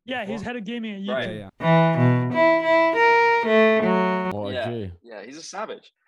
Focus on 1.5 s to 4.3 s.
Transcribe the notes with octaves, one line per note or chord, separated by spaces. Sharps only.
E3
B2
E4
E4
A#4
A3
F#3